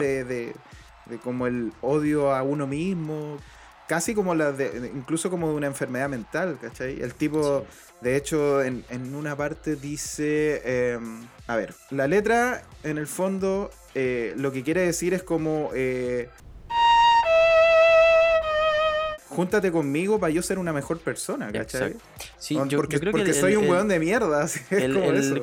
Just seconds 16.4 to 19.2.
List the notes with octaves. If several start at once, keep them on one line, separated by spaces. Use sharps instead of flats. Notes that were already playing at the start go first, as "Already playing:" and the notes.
A#5
E5
D#5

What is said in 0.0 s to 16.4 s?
de, de, de como el odio a uno mismo. Casi como la de, incluso como de una enfermedad mental, ¿cachai? El tipo, de hecho, en, en una parte dice, eh, a ver, la letra en el fondo eh, lo que quiere decir es como, eh,